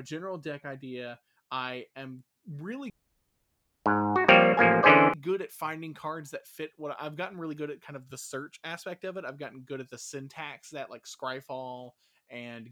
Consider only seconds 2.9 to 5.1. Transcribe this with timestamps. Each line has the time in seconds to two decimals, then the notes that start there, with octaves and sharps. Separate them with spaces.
3.86 G#2
4.16 F#4
4.28 F3 G3 A#3 C4 C#5 D5
4.57 A1 F3 A#3 G#5
4.83 D3 E3 C#4 G#4 C5 D5